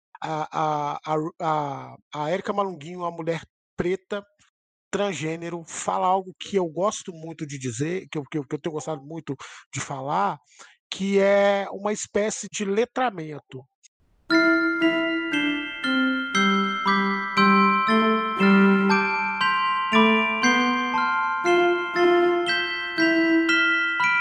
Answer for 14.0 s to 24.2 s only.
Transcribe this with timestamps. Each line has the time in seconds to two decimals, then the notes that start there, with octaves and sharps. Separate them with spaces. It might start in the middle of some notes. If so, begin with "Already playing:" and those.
14.30 E4 F6 A6 C7
14.81 E4 F6 B6 F7
15.32 D4 G6 C7 E7 G7
15.84 C4 F6 A6 C7 G7
16.35 G3 E6 G6 C7 G7
16.85 G3 B5 D6 G6 B6
17.37 G3 C6 E6 G6 D7
17.87 A3 E6 A6 C7 G7
18.39 G3 F6 A6 C7 E7 G7
18.90 A5 D6 G6 D7
19.41 C6 G6 B6 F7
19.92 A3 B5 D6 A6 D7 F7
20.42 B3 C6 G6 C7 G7
20.94 A5 C6 F6
21.45 F4 F6 C7 E7 G7
21.95 F4 E6 A6 C7 G7
22.47 G6 B6 E7 G7
22.98 E4 G6 B6 F7
23.49 F6 B6 E7 G7
24.00 B5 F6 B6 D7